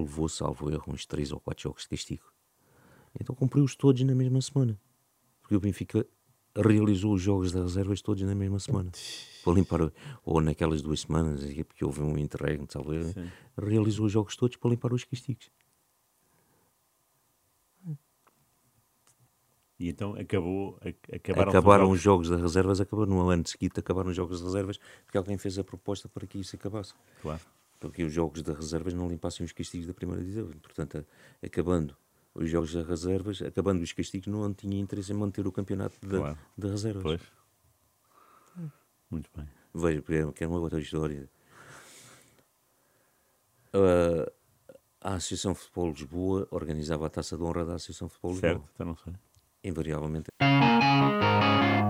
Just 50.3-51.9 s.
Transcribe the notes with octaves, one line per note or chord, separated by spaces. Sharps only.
C#3 F5
A#3 G#5
C#3 G#5
G#3
G#2 A#4
C#4 G#4
G#2 F4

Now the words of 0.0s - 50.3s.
levou, salvo erro, uns 3 ou 4 jogos de castigo. Então cumpriu-os todos na mesma semana. Porque o Benfica realizou os jogos das reservas todos na mesma semana. Para limpar, ou naquelas duas semanas, porque houve um interregno, salvo erro, realizou os jogos todos para limpar os castigos. E então acabou, ac- acabaram, Acabaram os os jogos das reservas, acabou no ano seguinte, acabaram os jogos das reservas, porque alguém fez a proposta para que isso acabasse. Claro. Porque os jogos das reservas não limpassem os castigos da primeira divisão. Portanto, acabando os jogos das reservas, acabando os castigos, não tinha interesse em manter o campeonato da, Claro. de reservas. Pois. Muito bem. Veja, porque é- é uma outra história. Ah, a Associação de Futebol de Lisboa organizava a taça de honra da Associação de Futebol de Certo, Lisboa. então não sei. Invariavelmente